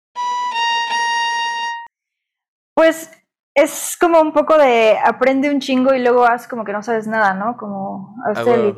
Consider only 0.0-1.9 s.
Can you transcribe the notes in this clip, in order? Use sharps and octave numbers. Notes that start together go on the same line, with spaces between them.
B5
A#5
A#5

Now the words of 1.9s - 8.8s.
Pues es como un poco de aprende un chingo y luego haz como que no sabes nada, ¿no? Como hazte Ah, el bueno.